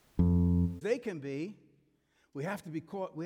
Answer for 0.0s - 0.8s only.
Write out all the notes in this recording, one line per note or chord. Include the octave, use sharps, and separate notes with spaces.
F2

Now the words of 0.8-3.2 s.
they can be. We have to be, caught, we